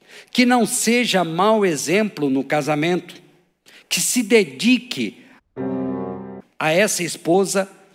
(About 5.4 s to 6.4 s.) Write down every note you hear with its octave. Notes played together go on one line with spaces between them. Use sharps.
F#2 C3 G3 C4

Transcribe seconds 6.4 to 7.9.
a essa esposa,